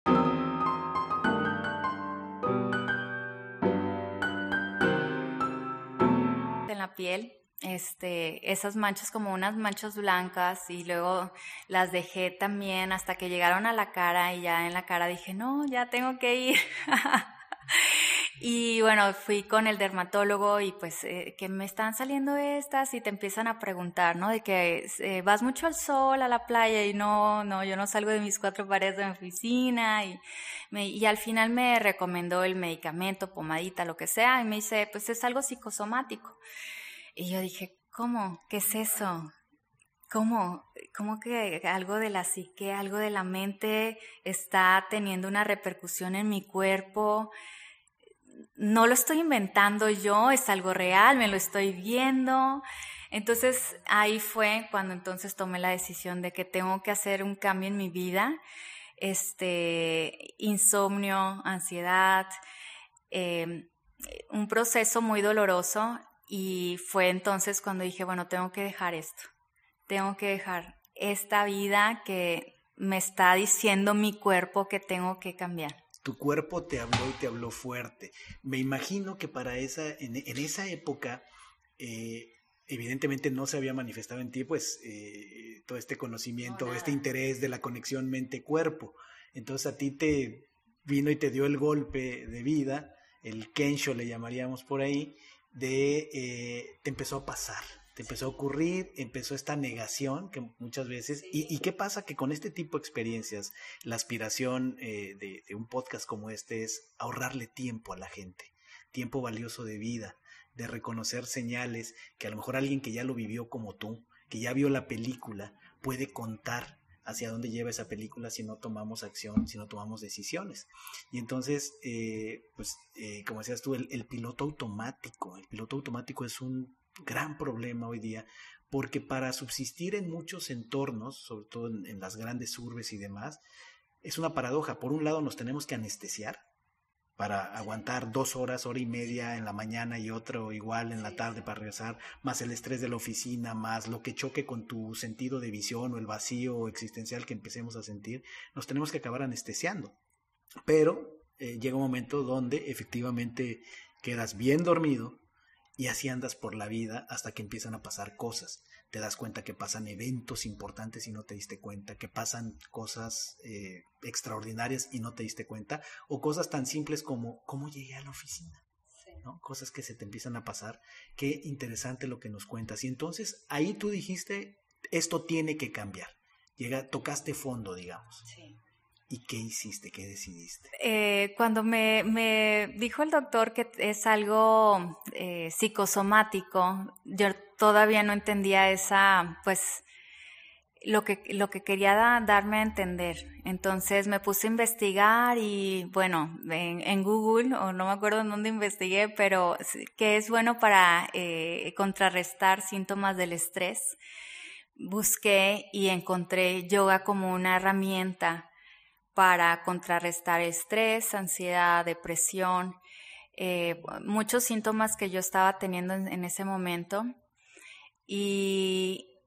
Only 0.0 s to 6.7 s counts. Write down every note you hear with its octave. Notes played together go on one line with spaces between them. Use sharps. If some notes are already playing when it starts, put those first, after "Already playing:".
E2 D#3 F#3 C4 D#6
E6
D#6
D#6
C6
C6
D#6
G2 D#3 A3 F#6
G6
F#6
C6
B2 G3 B3 D#6
F#6
G6
G2 F#3 B3
F#6
G6
C3 D#3 F#3 C4 F#6
E6
E2 B2 F#3 A3 C4 E6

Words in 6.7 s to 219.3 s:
en la piel, este, esas manchas como unas manchas blancas y luego las dejé también hasta que llegaron a la cara y ya en la cara dije, no, ya tengo que ir. Y bueno, fui con el dermatólogo y pues eh, que me están saliendo estas y te empiezan a preguntar, ¿no? De que eh, vas mucho al sol, a la playa y no, no, yo no salgo de mis cuatro paredes de mi oficina y, me, y al final me recomendó el medicamento, pomadita, lo que sea y me dice, pues es algo psicosomático. Y yo dije, ¿cómo? ¿Qué es eso? ¿Cómo? ¿Cómo que algo de la psique, algo de la mente está teniendo una repercusión en mi cuerpo? No lo estoy inventando yo, es algo real, me lo estoy viendo. Entonces ahí fue cuando entonces tomé la decisión de que tengo que hacer un cambio en mi vida. Este, insomnio, ansiedad, em, un proceso muy doloroso y fue entonces cuando dije, bueno, tengo que dejar esto, tengo que dejar esta vida que me está diciendo mi cuerpo que tengo que cambiar tu cuerpo te habló y te habló fuerte. Me imagino que para esa, en, esa época, eh, evidentemente no se había manifestado en ti, pues, eh, todo este conocimiento, este interés de la conexión mente-cuerpo. Entonces a ti te vino y te dio el golpe de vida, el Kensho le llamaríamos por ahí, de, eh, te empezó a pasar, te empezó a ocurrir, empezó esta negación que muchas veces, y, qué pasa que con este tipo de experiencias, la aspiración eh, de, de, un podcast como este es ahorrarle tiempo a la gente, tiempo valioso de vida, de reconocer señales que a lo mejor alguien que ya lo vivió como tú, que ya vio la película, puede contar hacia dónde lleva esa película si no tomamos acción, si no tomamos decisiones. Y entonces, eh, pues, eh, como decías tú, el, piloto automático, el piloto automático es un gran problema hoy día, porque para subsistir en muchos entornos, sobre todo en, las grandes urbes y demás, es una paradoja. Por un lado nos tenemos que anestesiar para aguantar dos horas, hora y media en la mañana y otro igual en la tarde para regresar, más el estrés de la oficina, más lo que choque con tu sentido de visión o el vacío existencial que empecemos a sentir, nos tenemos que acabar anestesiando. Pero eh, llega un momento donde efectivamente quedas bien dormido, y así andas por la vida hasta que empiezan a pasar cosas. Te das cuenta que pasan eventos importantes y no te diste cuenta, que pasan cosas eh, extraordinarias y no te diste cuenta, o cosas tan simples como cómo llegué a la oficina. ¿no? Cosas que se te empiezan a pasar. Qué interesante lo que nos cuentas. Y entonces ahí tú dijiste, esto tiene que cambiar. Llega, tocaste fondo, digamos. Sí. ¿Y qué hiciste? ¿Qué decidiste? Eh, cuando me, me, dijo el doctor que es algo eh, psicosomático, yo todavía no entendía esa, pues, lo que, lo que quería darme a entender. Entonces me puse a investigar y bueno, en, Google, o no me acuerdo en dónde investigué, pero que es bueno para eh, contrarrestar síntomas del estrés. Busqué y encontré yoga como una herramienta para contrarrestar estrés, ansiedad, depresión, eh, muchos síntomas que yo estaba teniendo en ese momento. Y